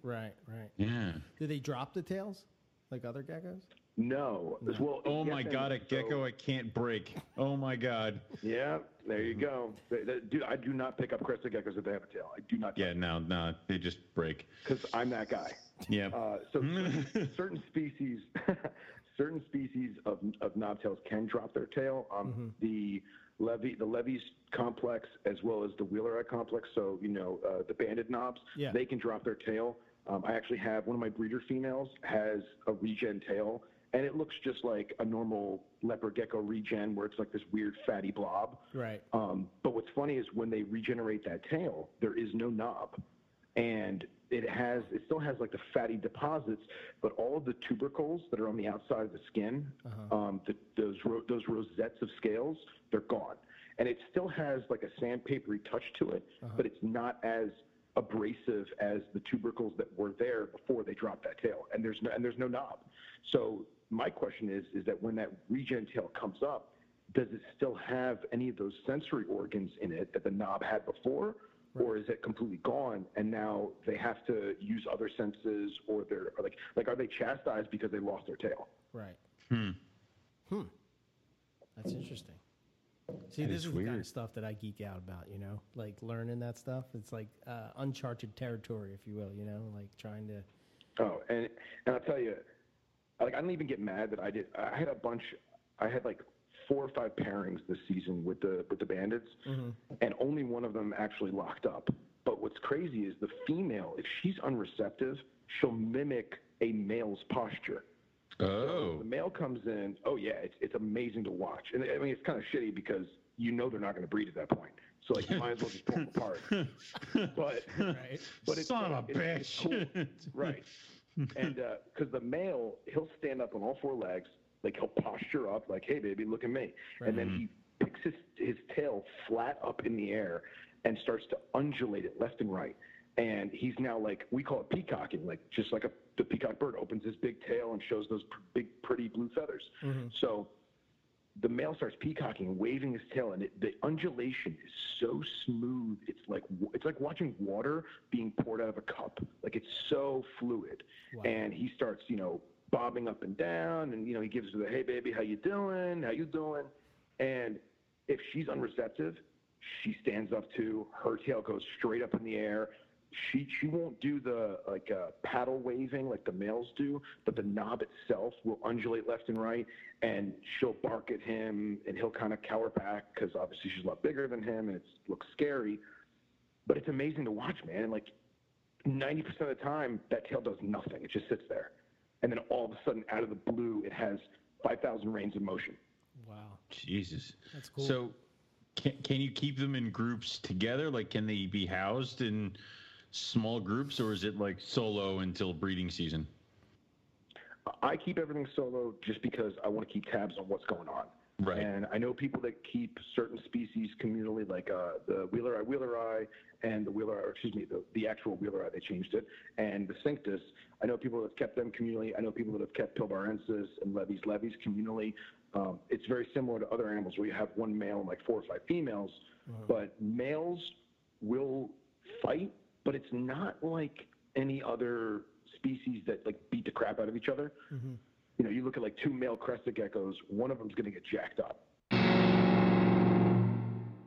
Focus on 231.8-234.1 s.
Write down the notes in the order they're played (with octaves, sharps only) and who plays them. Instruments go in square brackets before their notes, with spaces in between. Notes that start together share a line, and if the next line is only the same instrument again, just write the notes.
[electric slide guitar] A#2 F#3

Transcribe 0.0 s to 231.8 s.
Right. Right. Yeah. Do they drop the tails like other geckos? No. Well, Oh yes my god, a so- gecko I can't break. Oh my god. Yeah, there you go. Th- th- Dude, I do not pick up crested geckos if they have a tail. I do not. Yeah, no, no, they just break. Because I'm that guy. Yeah. Uh, so certain, certain species, certain species of, of knobtails can drop their tail. Um, The levy, the levis complex, as well as the wheeleri complex. So you know uh, the banded knobs, Yeah. they can drop their tail. Um, I actually have one of my breeder females has a regen tail, and it looks just like a normal leopard gecko regen, where it's like this weird fatty blob. Right. Um, but what's funny is when they regenerate that tail, there is no knob, and it has it still has like the fatty deposits, but all of the tubercles that are on the outside of the skin, um, the, those ro- those rosettes of scales, they're gone, and it still has like a sandpapery touch to it, but it's not as abrasive as the tubercles that were there before they dropped that tail, and there's no and there's no knob. So my question is is that when that regen tail comes up, does it still have any of those sensory organs in it that the knob had before? Or is it completely gone and now they have to use other senses or they're or like like are they chastised because they lost their tail? Right. Hmm. Hmm. That's interesting. See, That this is is, the kind of stuff that I geek out about. You know, like learning that stuff. It's like uh, uncharted territory, if you will. You know, like trying to. Oh, and and I'll tell you, like I don't even get mad that I did. I had a bunch. I had like four or five pairings this season with the with the bandits, and only one of them actually locked up. But what's crazy is the female, if she's unreceptive, she'll mimic a male's posture. Oh. The male comes in. Oh yeah, it's it's amazing to watch. And I mean, it's kind of shitty because you know they're not going to breed at that point. So like you might as well just pull them apart. But Right. but it's Son of a uh, it's- it's bitch. cool. right? And uh, because the male, he'll stand up on all four legs, like he'll posture up, like "Hey baby, look at me," and then he picks his his tail flat up in the air and starts to undulate it left and right. And he's now like we call it peacocking, like just like a the peacock bird opens his big tail and shows those pr- big pretty blue feathers. Mm-hmm. So the male starts peacocking waving his tail, and it, the undulation is so smooth. It's like it's like watching water being poured out of a cup. Like it's so fluid. Wow. And he starts, you know, bobbing up and down, and you know, he gives her the "Hey, baby, how you doing? How you doing?" And if she's unreceptive, she stands up too. Her tail goes straight up in the air. She she won't do the like uh, paddle waving like the males do, but the knob itself will undulate left and right, and she'll bark at him, and he'll kind of cower back because obviously she's a lot bigger than him, and it looks scary. But it's amazing to watch, man. Like ninety percent of the time, that tail does nothing. It just sits there, and then all of a sudden, out of the blue, it has five thousand reins of motion. Wow. Jesus. That's cool. So, can, can you keep them in groups together? Like, can they be housed in small groups, or is it like solo until breeding season? I keep everything solo just because I want to keep tabs on what's going on. Right. And I know people that keep certain species communally, like uh, the wheeleri, wheeler eye, and the wheeleri, or excuse me, the, the actual wheeleri, they changed it, and the cinctus. I know people that have kept them communally. I know people that have kept pilbarensis and levis, levis communally. Um, it's very similar to other animals where you have one male and like four or five females, but males will fight, but it's not like any other species that like beat the crap out of each other. Mm-hmm. You know, you look at like two male crested geckos, one of them's going to get jacked up.